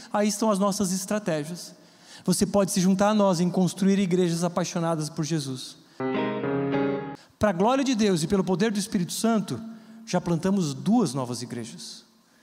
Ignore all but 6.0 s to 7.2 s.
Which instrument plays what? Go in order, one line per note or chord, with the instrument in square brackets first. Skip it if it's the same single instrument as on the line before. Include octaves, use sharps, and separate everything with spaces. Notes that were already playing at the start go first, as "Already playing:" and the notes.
Already playing: [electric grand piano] C3
[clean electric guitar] G#3 D#4 A#4
[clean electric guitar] F2 [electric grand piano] C#3
[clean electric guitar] D#3 G3 C#4 G#4